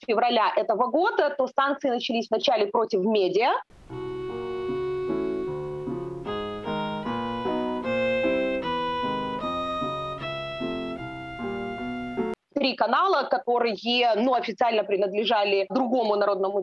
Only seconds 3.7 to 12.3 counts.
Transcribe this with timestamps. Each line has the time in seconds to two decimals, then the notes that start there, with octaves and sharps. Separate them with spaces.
3.89 C2 F#4
4.29 A#2 F#3 A#3
4.68 C#3
5.07 E3 A3 C#4 E4
5.47 D2
5.86 C#3 F3
6.25 G#2 G#4
6.65 D#3 G#3 A#4
7.05 A#2 B4
7.45 F#3 B3 D#4
7.83 A#2 C5
8.23 G3 C4 E4
8.62 E2 B4
9.02 C3 D#3 G#3
9.41 F2 D#5
9.81 C#3 F#3
10.20 C#2 E5
10.60 C3 F3 A3
10.99 C2 F5
11.39 A#2 G3
11.78 B2
12.17 F#3 A3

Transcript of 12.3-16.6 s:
три канала, которые ну, официально принадлежали другому народному